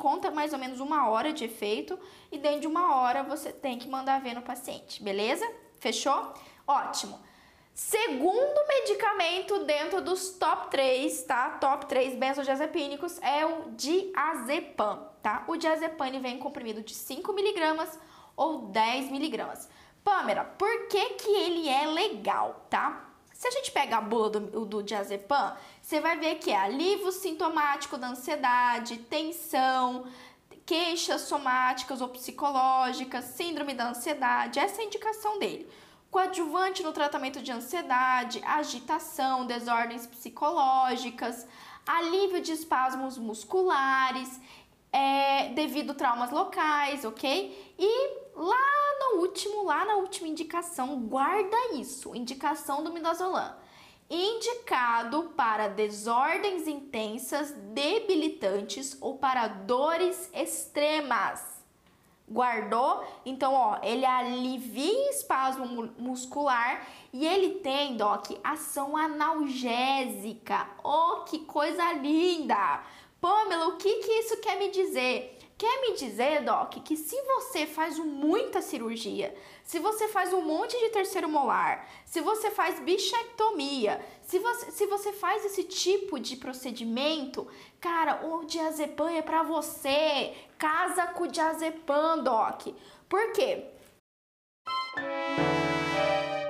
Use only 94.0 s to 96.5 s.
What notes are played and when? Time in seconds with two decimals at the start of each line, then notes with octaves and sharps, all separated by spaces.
94.67 C6 E6
94.97 C#4 E4 A6
95.38 E2 D3 E3
95.93 D5 D#5 G5